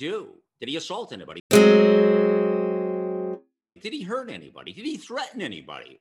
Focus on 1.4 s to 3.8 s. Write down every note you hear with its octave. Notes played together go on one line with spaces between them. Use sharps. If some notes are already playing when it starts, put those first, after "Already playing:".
F#3 G#3 C4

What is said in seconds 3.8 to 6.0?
Did he hurt anybody? Did he threaten anybody?